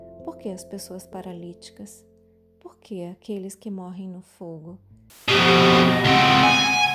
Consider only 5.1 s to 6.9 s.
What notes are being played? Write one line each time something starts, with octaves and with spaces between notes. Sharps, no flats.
F2 B2 G4
D#5
C#2 C4 F#5
G#5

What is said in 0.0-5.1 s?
Por que as pessoas paralíticas? Por que aqueles que morrem no fogo?